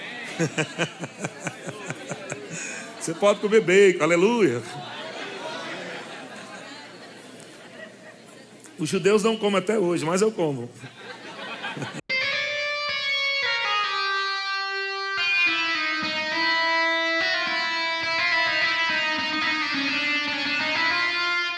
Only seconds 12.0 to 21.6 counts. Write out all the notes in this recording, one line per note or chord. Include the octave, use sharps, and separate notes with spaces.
C5
C#5
D5
C#5
B4
A#4
G#4
G4
F4
E4
D#4
D#4
E4
F#4
F4
E4
E4
F4
E4
D#4
E4
D#4
D#4
D#4
E4
D#4
D4
C#4
D4
D4
C#4
D4
D#4
E4
F4